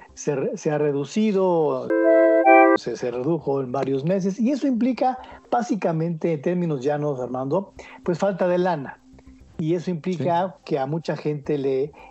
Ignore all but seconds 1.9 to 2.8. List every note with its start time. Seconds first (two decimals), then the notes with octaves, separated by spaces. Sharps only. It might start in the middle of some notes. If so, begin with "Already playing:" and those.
Already playing: E4 A4 C5
2.03 E5
2.44 E4 G4 C5 E5 G5